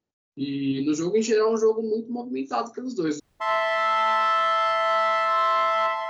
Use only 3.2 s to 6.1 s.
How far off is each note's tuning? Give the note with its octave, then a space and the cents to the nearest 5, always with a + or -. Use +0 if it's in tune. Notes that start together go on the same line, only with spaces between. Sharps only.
E5 +0 A5 +0 C6 +0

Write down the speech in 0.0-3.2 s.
E no jogo em geral, é um jogo muito movimentado pelos dois.